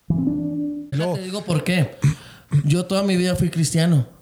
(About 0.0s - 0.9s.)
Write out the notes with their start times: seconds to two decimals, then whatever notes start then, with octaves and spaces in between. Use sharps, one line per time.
0.10 E3
0.18 C4
0.27 D4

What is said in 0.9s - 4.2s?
Te digo por qué. Yo toda mi vida fui cristiano.